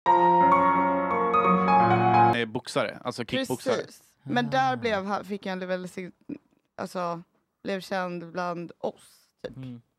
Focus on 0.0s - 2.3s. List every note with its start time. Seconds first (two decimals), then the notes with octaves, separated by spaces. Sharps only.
0.06 F3 A#5
0.41 F#2
0.52 C#6
0.75 F#2
1.11 A#3 C#6
1.34 D#6
1.44 F#3 C#6
1.68 G#5
1.80 A#2
1.90 F#5
2.13 A#2 G#5